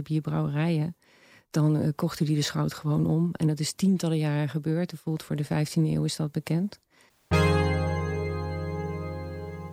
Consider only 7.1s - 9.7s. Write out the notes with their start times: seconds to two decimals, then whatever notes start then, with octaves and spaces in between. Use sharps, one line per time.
7.31 F2 D#3 G#4 C5 C7